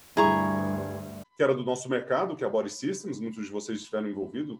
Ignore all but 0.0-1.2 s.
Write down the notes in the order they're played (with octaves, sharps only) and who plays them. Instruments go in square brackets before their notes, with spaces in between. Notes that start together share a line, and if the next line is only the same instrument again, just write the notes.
[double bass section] D2 G2 [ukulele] E4 A#5 [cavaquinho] G#4 C#6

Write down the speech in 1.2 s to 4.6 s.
que era do nosso mercado, que é a Body Systems, muitos de vocês estiveram envolvidos